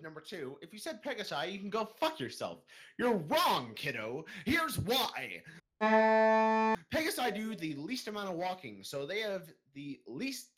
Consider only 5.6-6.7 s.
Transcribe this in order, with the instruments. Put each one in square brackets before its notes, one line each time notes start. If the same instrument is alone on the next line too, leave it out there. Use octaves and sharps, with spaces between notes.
[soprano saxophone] A3